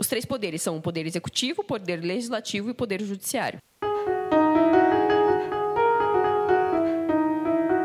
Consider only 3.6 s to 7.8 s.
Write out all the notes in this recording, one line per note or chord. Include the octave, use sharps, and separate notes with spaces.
G#4
F#4
D#4
E4
F#4
G#4
G#4
F#4
G#4
A#4
G#4
F#4
G#4
F#4
E4
D#4
E4
F#4